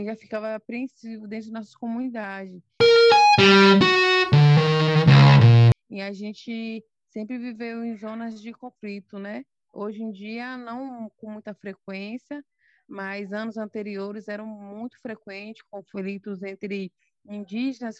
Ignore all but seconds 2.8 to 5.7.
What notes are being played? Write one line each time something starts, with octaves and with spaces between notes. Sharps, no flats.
A#4
G#5
G3
F#4
D3
D#3
C#2
A#2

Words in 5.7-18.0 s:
E a gente sempre viveu em zonas de conflito, né? Hoje em dia, não com muita frequência, mas anos anteriores eram muito frequentes conflitos entre indígenas,